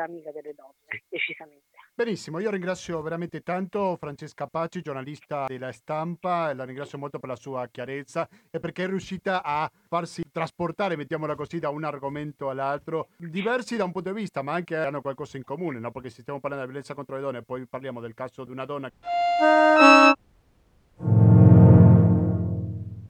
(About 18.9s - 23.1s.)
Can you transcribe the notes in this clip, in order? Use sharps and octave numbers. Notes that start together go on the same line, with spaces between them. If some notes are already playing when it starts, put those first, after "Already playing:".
F5
D#4
C#4 E6
F#2 A2 C3 D#3 F3